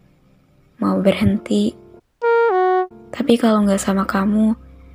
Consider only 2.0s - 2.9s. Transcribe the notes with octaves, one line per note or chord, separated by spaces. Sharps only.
A#4
F#4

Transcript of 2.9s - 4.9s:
tapi kalau nggak sama kamu,